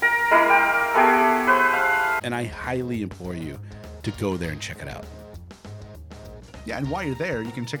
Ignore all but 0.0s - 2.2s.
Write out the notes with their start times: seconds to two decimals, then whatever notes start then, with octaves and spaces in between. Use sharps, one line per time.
0.02 A#4 A#5
0.31 G#3 A#3 E4 A#4
0.50 G5
0.94 A3 B3 G4 G#4
1.47 B4 C5
1.74 F5